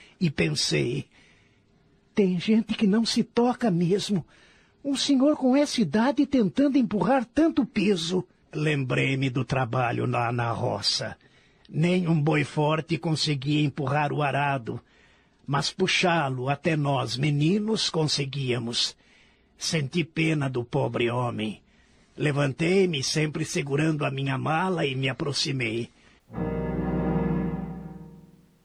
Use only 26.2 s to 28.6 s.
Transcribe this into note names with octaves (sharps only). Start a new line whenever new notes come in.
B1 F#2 D#3 F3 G3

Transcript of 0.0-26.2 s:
e pensei: tem gente que não se toca mesmo. Um senhor com essa idade tentando empurrar tanto peso. Lembrei-me do trabalho lá na roça. Nem um boi forte conseguia empurrar o arado mas puxá-lo até nós, meninos, conseguíamos. Senti pena do pobre homem. Levantei-me, sempre segurando a minha mala, e me aproximei.